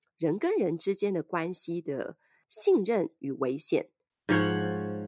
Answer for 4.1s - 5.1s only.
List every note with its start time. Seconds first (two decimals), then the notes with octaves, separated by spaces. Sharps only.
4.29 G#2 F3 C#5 F#5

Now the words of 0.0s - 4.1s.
人跟人之间的关系的信任与危险，